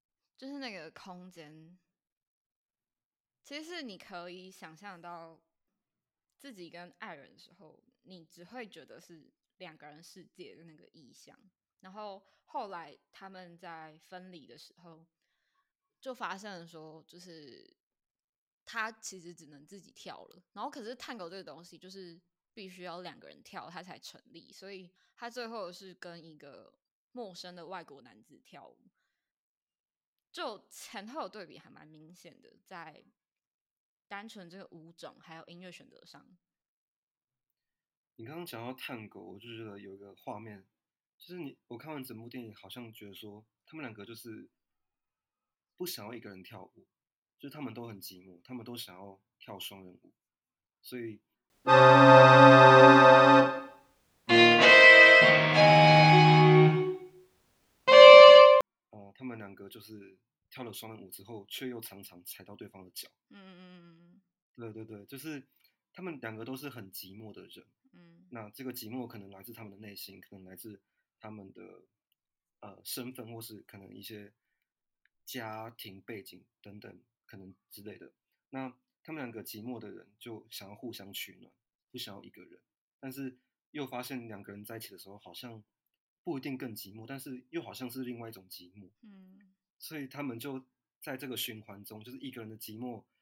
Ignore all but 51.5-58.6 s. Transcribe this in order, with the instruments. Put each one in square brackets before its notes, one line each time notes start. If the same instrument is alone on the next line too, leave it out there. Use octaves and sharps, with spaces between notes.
[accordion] C3 C#4 C5 A5 D#6
[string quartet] A#2 D#3 [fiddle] F4
[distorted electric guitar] E4 [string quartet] A#4 D#5 E5 [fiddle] C5
[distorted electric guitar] D#3 C#5
[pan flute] D#5 [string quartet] F#5 C#6 [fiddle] G#5
[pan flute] F#4
[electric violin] C5 D5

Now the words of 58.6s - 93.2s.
呃，他们两个就是跳了双人舞之后，却又常常踩到对方的脚。嗯嗯嗯对对对，就是他们两个都是很寂寞的人。嗯那这个寂寞可能来自他们的内心，可能来自他们的呃身份，或是可能一些家庭背景等等，可能之类的。那他们两个寂寞的人就想要互相取暖，不想要一个人，但是又发现两个人在一起的时候，好像不一定更寂寞，但是又好像是另外一种寂寞。嗯所以他们就在这个循环中，就是一个人的寂寞，